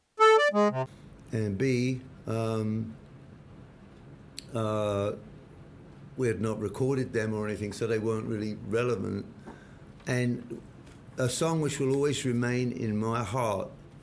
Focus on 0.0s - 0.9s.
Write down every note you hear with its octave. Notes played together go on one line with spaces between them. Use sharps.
A4
D5
G#3
C3